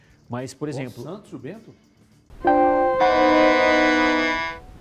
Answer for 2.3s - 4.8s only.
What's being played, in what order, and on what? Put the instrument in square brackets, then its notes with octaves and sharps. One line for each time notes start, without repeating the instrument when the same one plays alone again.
[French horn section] D4 [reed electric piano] F4 G5 [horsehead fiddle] C5
[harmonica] E3 B4 [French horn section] B3 D#4 [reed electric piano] F#5